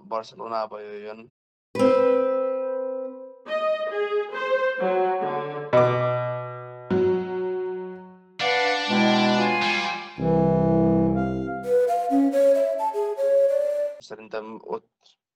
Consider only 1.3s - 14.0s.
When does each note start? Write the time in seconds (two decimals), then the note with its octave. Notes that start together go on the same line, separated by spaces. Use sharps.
1.75 C4 B4
3.48 D#5
3.90 G#4
4.34 C5
4.79 F#3
5.22 D3
5.73 B2 D6
6.90 F#3
8.40 D4 B4 D5 F5 F#5
8.89 B2 G#3 E4 G5
9.37 F4 G#5
9.63 G3
10.19 C2 E3
11.16 F5
11.65 B4
11.88 F5
12.11 C#4
12.32 C#5
12.55 E5
12.79 A5
12.94 G#4
13.17 C#5
13.49 D5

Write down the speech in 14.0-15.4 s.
Szerintem ott